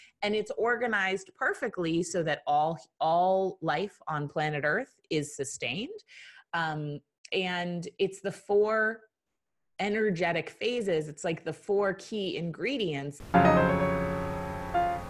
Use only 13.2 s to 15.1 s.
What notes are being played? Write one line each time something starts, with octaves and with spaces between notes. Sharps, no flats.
F2 C#3 F#3 F4 F5
D#4 D#5
C5
C#5
C#5
F4 F5